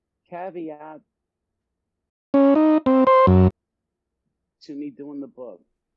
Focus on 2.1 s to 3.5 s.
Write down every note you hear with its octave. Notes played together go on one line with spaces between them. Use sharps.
C#4
D#4
C4
C5
F#2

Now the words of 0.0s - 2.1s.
caveat